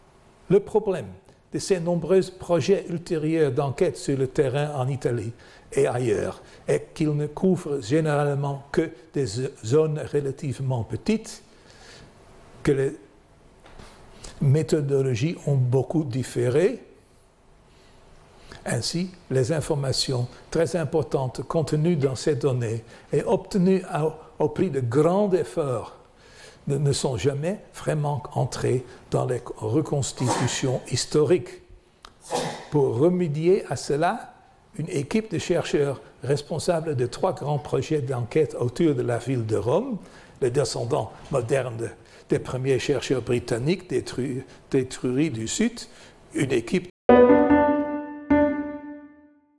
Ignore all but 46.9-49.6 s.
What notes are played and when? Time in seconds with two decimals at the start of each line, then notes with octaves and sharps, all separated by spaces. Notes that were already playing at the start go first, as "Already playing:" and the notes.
47.09 B3
47.29 D4
47.50 D4
48.30 D4